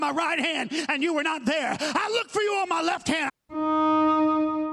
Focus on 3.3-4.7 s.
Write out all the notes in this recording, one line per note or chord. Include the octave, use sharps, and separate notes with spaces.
D#4